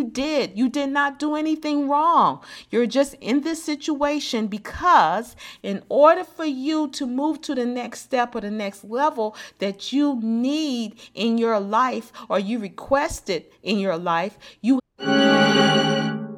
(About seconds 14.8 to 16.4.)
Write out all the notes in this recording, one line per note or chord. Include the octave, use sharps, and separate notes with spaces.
D#3 G#3 A3 C#4 G4 F#6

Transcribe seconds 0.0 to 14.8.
did. You did not do anything wrong. You're just in this situation because, in order for you to move to the next step or the next level that you need in your life or you requested in your life, you